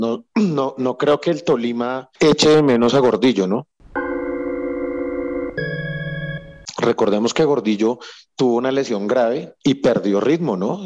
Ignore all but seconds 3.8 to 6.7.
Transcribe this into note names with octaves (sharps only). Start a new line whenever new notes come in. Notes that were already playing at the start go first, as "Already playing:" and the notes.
C#4 D4 F4 B4 C5
D3 E3 C#5 G#6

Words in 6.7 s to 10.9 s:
Recordemos que Gordillo tuvo una lesión grave y perdió ritmo, ¿no?